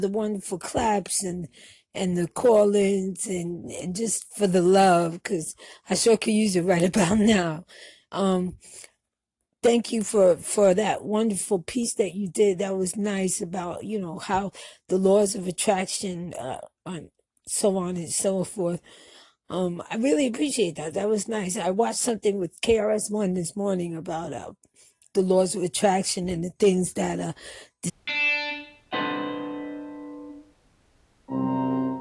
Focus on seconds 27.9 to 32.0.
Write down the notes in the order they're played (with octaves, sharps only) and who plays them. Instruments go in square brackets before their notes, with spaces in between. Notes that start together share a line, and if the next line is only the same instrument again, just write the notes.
[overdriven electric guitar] D4
[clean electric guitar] D4 A4 B4 C5 D#5 F#5
[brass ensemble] C2 F#2 C4 A#5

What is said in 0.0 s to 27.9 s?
the wonderful claps and and the call-ins and and just for the love, because I sure could use it right about now. Um, thank you for for that wonderful piece that you did that was nice about you know how the laws of attraction uh and so on and so forth um i really appreciate that that was nice i watched something with KRS-One this morning about uh the laws of attraction and the things that uh the